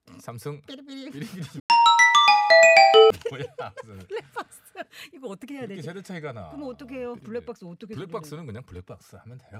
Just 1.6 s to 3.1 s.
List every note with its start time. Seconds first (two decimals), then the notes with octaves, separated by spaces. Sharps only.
1.70 A#5
1.86 E6
1.99 B6
2.15 D6
2.28 G#5
2.50 E5
2.63 D#7
2.77 G5
2.94 A4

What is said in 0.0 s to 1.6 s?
삼승 삐리삐리 삐리삐리